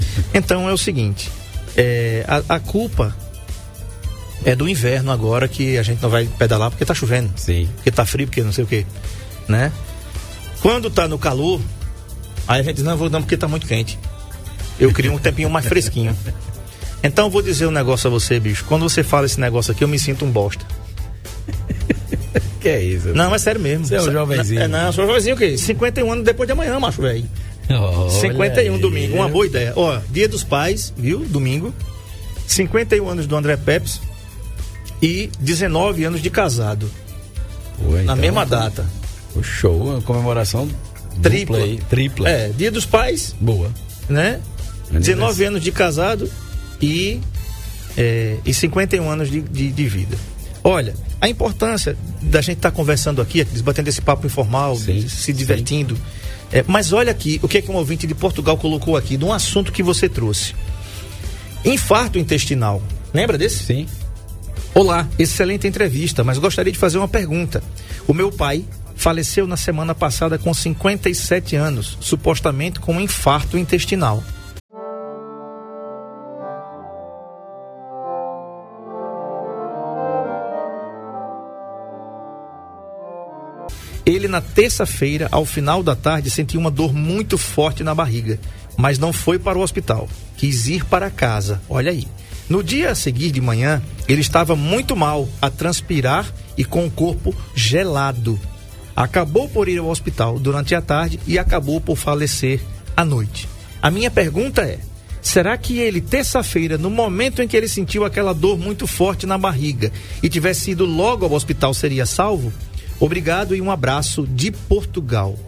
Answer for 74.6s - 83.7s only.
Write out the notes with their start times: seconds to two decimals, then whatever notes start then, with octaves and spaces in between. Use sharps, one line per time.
74.72 G3 A3 A4
75.00 D3
75.28 D4
75.55 G3
75.83 C3
76.10 D4
76.37 D3 G3 G4
76.66 F2
76.79 G3 G4
76.92 F3
77.20 G3
77.47 C3
77.75 C4
78.03 F3 F4
78.30 A#2
78.57 A3
78.85 F3 G4
78.93 A4
78.99 G3 G4
79.13 D3 G3 G4
79.31 G4
79.40 A3 A#3 A4
79.58 F4
79.68 D#3 D#4
79.95 G2 C4 C5
80.22 G3 A#3 A#4
80.50 A3 D#4 D#5
80.71 D#4 D#5
80.78 A2
80.91 A3 A4
81.05 C4
81.12 G3 G4
81.33 G3
81.60 A2
81.88 D4
82.15 D3
82.42 F2
82.70 G3
82.98 F3 F4
83.25 D3 D#4
83.53 F3 A#3 F4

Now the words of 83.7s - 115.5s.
Ele, na terça-feira, ao final da tarde, sentiu uma dor muito forte na barriga, mas não foi para o hospital. Quis ir para casa. Olha aí. No dia a seguir de manhã, ele estava muito mal, a transpirar e com o corpo gelado. Acabou por ir ao hospital durante a tarde e acabou por falecer à noite. A minha pergunta é: Será que ele, terça-feira, no momento em que ele sentiu aquela dor muito forte na barriga e tivesse ido logo ao hospital, seria salvo? Obrigado e um abraço de Portugal.